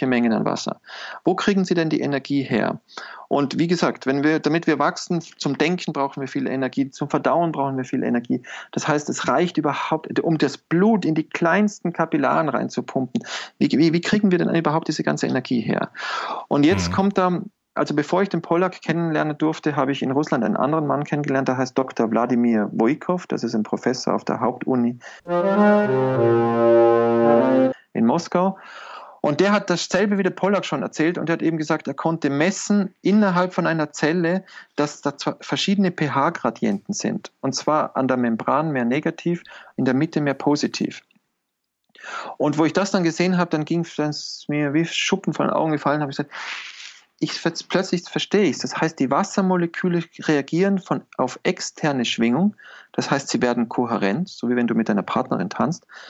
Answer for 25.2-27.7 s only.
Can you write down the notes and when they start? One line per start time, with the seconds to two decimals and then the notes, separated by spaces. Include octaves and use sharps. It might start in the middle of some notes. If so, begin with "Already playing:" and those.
25.28 F3
25.42 G3
25.54 G#3
25.84 C3
26.14 A#2
27.22 D3
27.35 C3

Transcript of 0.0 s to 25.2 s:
Mengen an Wasser. Wo kriegen sie denn die Energie her? Und wie gesagt, wenn wir, damit wir wachsen, zum Denken brauchen wir viel Energie, zum Verdauen brauchen wir viel Energie. Das heißt, es reicht überhaupt, um das Blut in die kleinsten Kapillaren reinzupumpen. Wie, wie, wie kriegen wir denn überhaupt diese ganze Energie her? Und jetzt mhm. kommt da also bevor ich den Pollack kennenlernen durfte, habe ich in Russland einen anderen Mann kennengelernt, der heißt Dr. Wladimir Wojkov, das ist ein Professor auf der Hauptuni